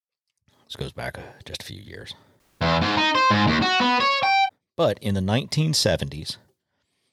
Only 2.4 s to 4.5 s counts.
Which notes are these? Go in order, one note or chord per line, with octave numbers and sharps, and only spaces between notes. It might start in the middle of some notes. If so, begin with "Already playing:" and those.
E2
G#2
D#4
C5
G#2
D#2
F#4
B3
C#5
G5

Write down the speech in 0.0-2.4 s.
this goes back uh, just a few years,